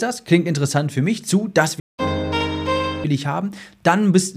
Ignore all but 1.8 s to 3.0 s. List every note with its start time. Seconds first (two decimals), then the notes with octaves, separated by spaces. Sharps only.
1.99 F1 F2 D#3 G#3 C5
2.32 A#4
2.66 C5